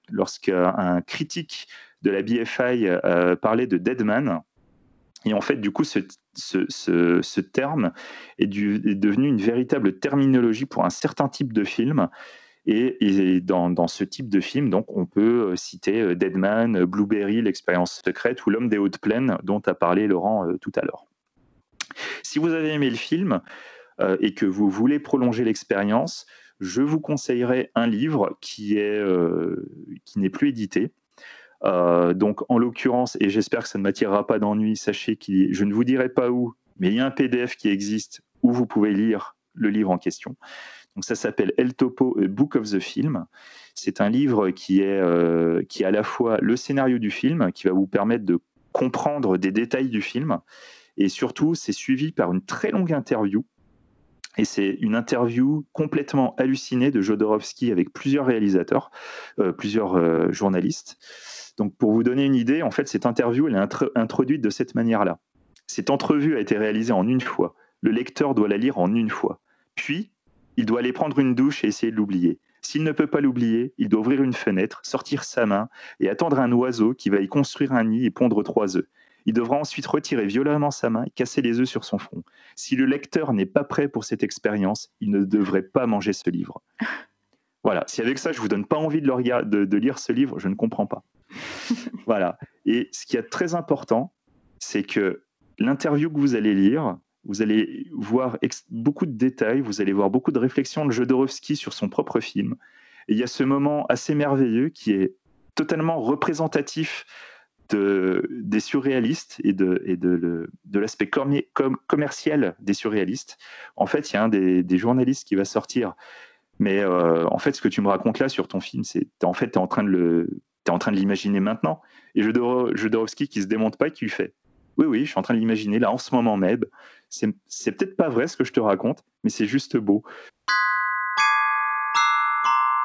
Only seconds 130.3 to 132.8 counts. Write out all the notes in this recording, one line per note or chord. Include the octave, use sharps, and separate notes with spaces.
C6 D#6 F#6 G#6 B6
A5 D6 G#6 C7 C#7 D#7
A#5 D6 E6 F#6 C7
A#5 C6 D6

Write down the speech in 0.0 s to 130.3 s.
lorsqu'un critique de la BFI euh, parlait de Deadman. Et en fait, du coup, ce, ce, terme est, devenu une véritable terminologie pour un certain type de film. Et, dans, ce type de film, donc, on peut citer Deadman, Blueberry, L'expérience secrète ou L'homme des hautes plaines, dont a parlé Laurent tout à l'heure. Si vous avez aimé le film et que vous voulez prolonger l'expérience, je vous conseillerais un livre qui qui n'est plus édité. Euh, donc en l'occurrence, et j'espère que ça ne m'attirera pas d'ennui, sachez que je ne vous dirai pas où, mais il y a un PDF qui existe où vous pouvez lire le livre en question. Donc ça s'appelle El Topo Book of the Film. C'est un livre qui est, euh, qui à la fois le scénario du film, qui va vous permettre de comprendre des détails du film, et surtout c'est suivi par une très longue interview et c'est une interview complètement hallucinée de Jodorowsky avec plusieurs réalisateurs, euh, plusieurs euh, journalistes. Donc pour vous donner une idée, en fait, cette interview, elle est introduite de cette manière-là. Cette entrevue a été réalisée en une fois. Le lecteur doit la lire en une fois. Puis, il doit aller prendre une douche et essayer de l'oublier. S'il ne peut pas l'oublier, il doit ouvrir une fenêtre, sortir sa main et attendre un oiseau qui va y construire un nid et pondre trois œufs. Il devra ensuite retirer violemment sa main et casser les œufs sur son front. Si le lecteur n'est pas prêt pour cette expérience, il ne devrait pas manger ce livre. Voilà, si avec ça je vous donne pas envie de, de, lire ce livre, je ne comprends pas. voilà. Et ce qui est très important, c'est que l'interview que vous allez lire, vous allez voir beaucoup de détails, vous allez voir beaucoup de réflexions de Jodorowsky sur son propre film. Et il y a ce moment assez merveilleux qui est totalement représentatif des surréalistes et de, et l'aspect commercial des surréalistes. En fait, il y a un des, journalistes qui va sortir. Mais euh, en fait, ce que tu me racontes là sur ton film, c'est en fait, tu es en train de es en train de l'imaginer maintenant. Et Jodorowsky qui se démonte pas, qui lui fait Oui, oui, je suis en train de l'imaginer là en ce moment même. C'est peut-être pas vrai ce que je te raconte, mais c'est juste beau.